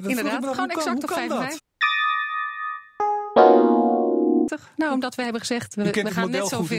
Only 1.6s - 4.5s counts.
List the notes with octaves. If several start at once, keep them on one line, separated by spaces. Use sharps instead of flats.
D6 D#6 A6 A#6
G#4
A#3 B3 C#4 D#4 F4 F#4